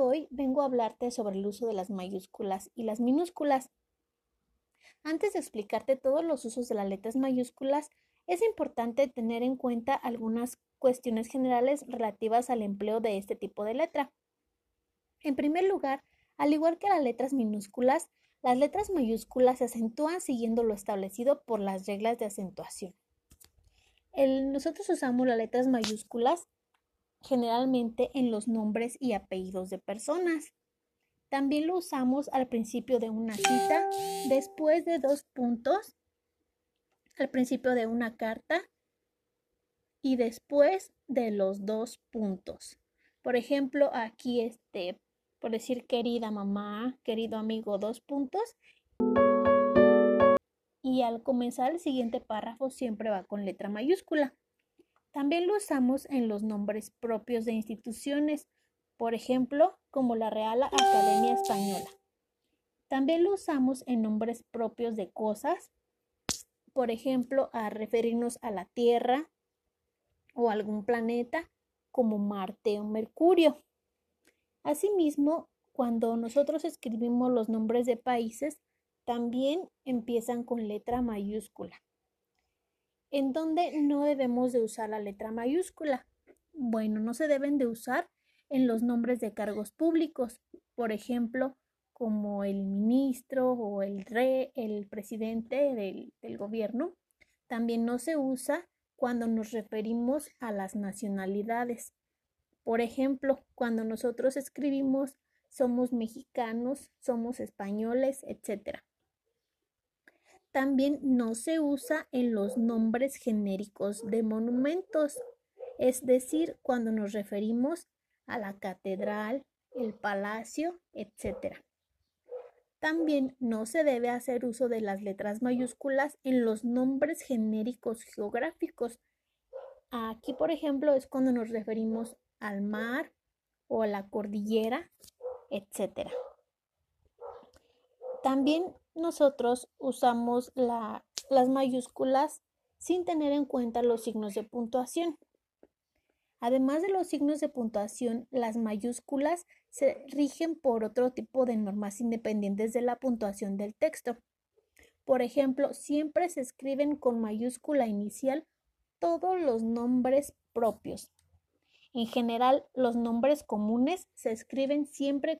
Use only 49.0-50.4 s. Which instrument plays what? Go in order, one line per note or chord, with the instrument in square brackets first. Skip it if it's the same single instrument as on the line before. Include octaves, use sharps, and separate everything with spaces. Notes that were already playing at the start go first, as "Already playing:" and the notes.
Already playing: [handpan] G#3 B3 F#4 A4
[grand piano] C#5
C#5
[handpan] G#3 B3 F#4 A4 [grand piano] D5
[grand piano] C#5